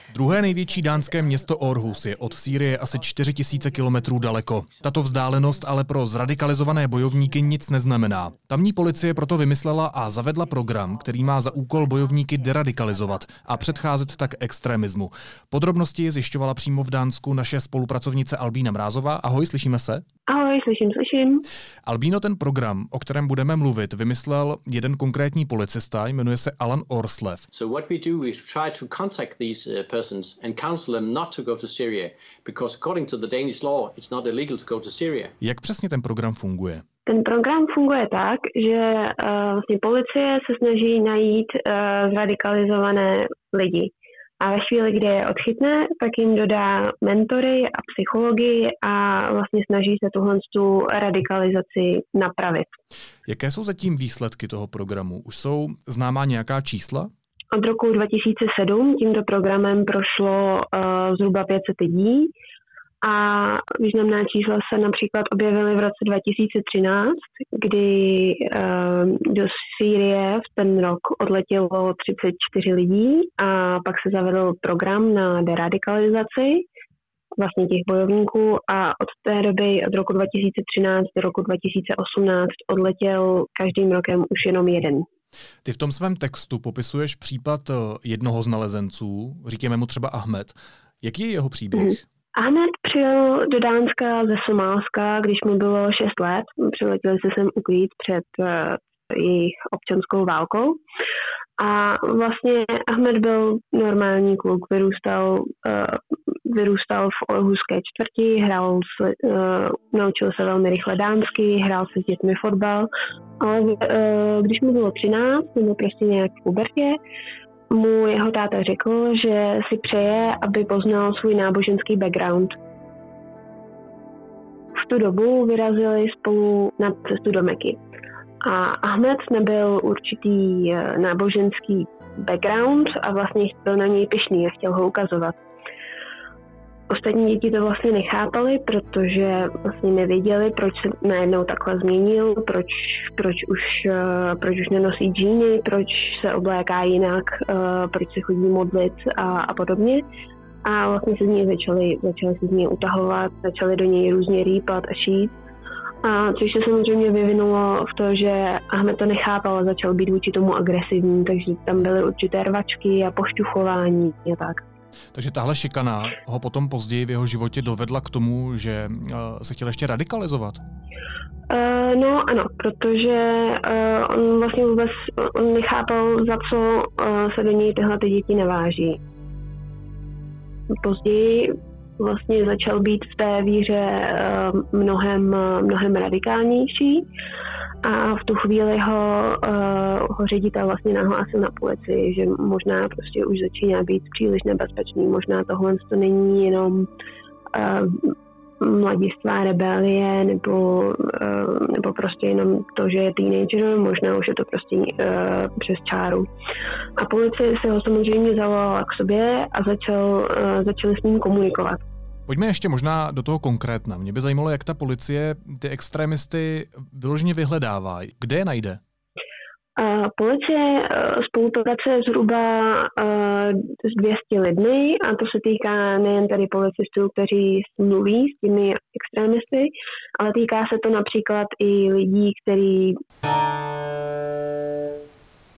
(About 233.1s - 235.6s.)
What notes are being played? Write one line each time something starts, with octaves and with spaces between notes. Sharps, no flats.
D3 D4 D#4